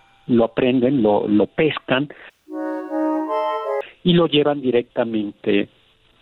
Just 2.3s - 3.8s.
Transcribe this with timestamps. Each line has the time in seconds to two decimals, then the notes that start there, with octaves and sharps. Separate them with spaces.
2.48 D#4 F#4 C#5
2.86 D#4 F#4 C#5 G#5
3.25 A4 D#5 A5 C6
3.63 G#4 C#5 E5